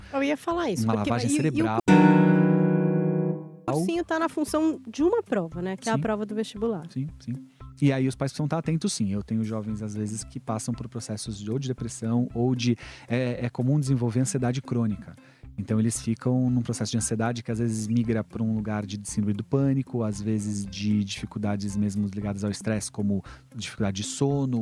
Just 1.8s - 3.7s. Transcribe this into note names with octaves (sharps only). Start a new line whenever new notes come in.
D#3 E3 F#3 D4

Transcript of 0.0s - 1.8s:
Eu ia falar isso. Uma lavagem e- E, cerebral.